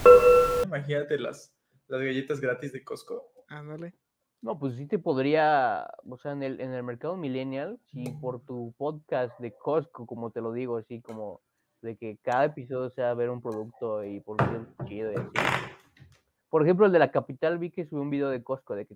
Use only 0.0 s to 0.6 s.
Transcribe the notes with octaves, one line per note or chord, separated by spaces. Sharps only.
B4